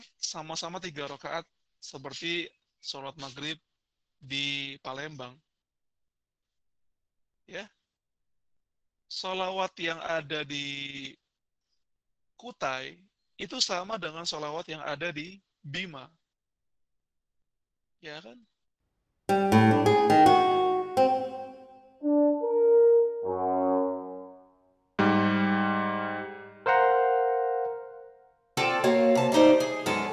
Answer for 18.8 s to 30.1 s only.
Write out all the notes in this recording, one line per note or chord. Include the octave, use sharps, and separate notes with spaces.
G3
A2
D4
G#4
D#3
F#4
C4
D4
A#4
F#2
G#2 G3
A#4 C5 F5 F#5 A#5
C4 F4 A4 D5 G5 A5
A#3 F#4 C#5 F5
C3 A5
G3 A3 D#4 C5 D5
G#4
F#2 G#3 B3 A4 A5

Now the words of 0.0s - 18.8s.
sama-sama tiga rakaat seperti sholat maghrib di Palembang. Ya, Sholawat yang ada di Kutai itu sama dengan sholawat yang ada di Bima. Ya kan?